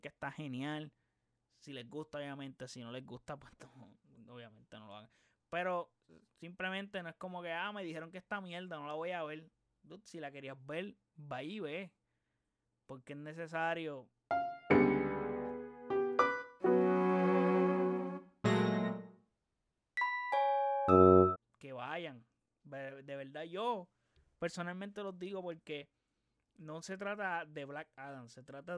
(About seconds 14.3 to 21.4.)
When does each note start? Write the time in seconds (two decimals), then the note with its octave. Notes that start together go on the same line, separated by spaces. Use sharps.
14.31 F5
14.70 C#2 D3 G3 B3 G#4 C#7
15.90 G4
16.19 B4 D6
16.64 F#3 B3 C#4 F#4
18.44 A#2 F#3 G#3 A3 A#6
19.97 B5 B6
20.32 C#5 G#5
20.89 F#2 D#6 E6